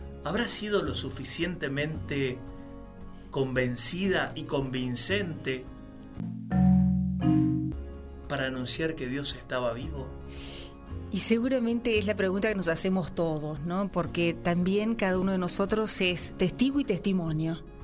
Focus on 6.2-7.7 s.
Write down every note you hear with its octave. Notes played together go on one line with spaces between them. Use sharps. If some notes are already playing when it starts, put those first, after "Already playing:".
Already playing: A#2 F3 A3 C4
D#2 C#3 F#3
C3 F3 C4 D#4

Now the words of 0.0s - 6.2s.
¿habrá sido lo suficientemente convencida y convincente